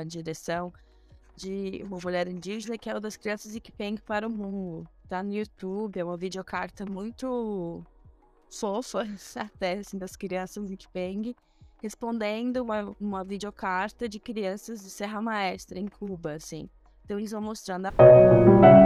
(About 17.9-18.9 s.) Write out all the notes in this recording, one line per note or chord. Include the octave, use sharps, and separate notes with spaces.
B2 C#5 D#5
F#3
A#2
G3
C#3 E5 F#5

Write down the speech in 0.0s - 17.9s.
direção de uma mulher indígena, que é o das crianças Ikipeng para o mundo. Tá no YouTube, é uma videocarta muito fofa, até, assim, das crianças Ikipeng, respondendo uma, uma videocarta de crianças de Serra Maestra, em Cuba, assim. Então eles vão mostrando a